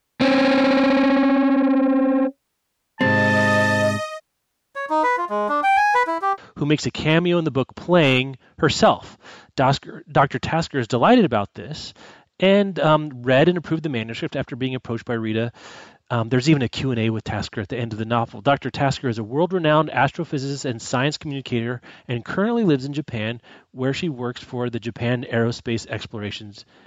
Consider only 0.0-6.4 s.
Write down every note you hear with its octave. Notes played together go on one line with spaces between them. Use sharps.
C4 C#4
G#2 C3 G#3 C4 D#5 A5
C#5
D#4
B4
F4
G#3
D4
G5
G#5
B4
E4
G4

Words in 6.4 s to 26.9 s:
who makes a cameo in the book playing herself. Dr. Tasker is delighted about this and um, read and approved the manuscript after being approached by Ria. Um, there's even a Q&A with Tasker at the end of the novel. Dr. Tasker is a world-renowned astrophysicist and science communicator and currently lives in Japan, where she works for the Japan Aerospace Explorations